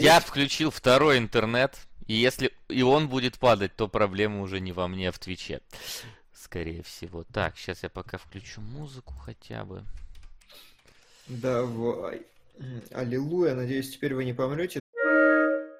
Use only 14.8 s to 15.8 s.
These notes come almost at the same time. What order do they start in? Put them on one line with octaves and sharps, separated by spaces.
A#4 C#5 D#4